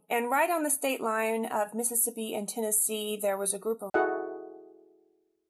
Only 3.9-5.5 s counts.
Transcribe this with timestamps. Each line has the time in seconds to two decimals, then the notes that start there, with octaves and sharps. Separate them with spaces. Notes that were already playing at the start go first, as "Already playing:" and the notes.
3.94 E4 F#4 G#4 A4 D#5 F#5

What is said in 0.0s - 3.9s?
And right on the state line of Mississippi and Tennessee, there was a group of